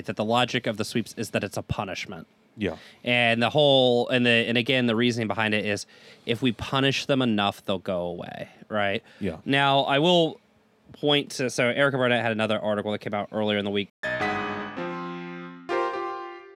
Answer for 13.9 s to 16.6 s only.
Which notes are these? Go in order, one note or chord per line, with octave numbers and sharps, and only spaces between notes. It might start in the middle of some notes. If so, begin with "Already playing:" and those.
B1 D#5 G#6 A6
G1 G#2 G#3 F#5 D#6 B6
F3 C4
F4 G4 A#4 C5
F4 G4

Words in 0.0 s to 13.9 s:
That the logic of the sweeps is that it's a punishment. Yeah, And the whole and the and again the reasoning behind it is if we punish them enough, they'll go away, right? Yeah. Now I will point to so Erica Barnett had another article that came out earlier in the week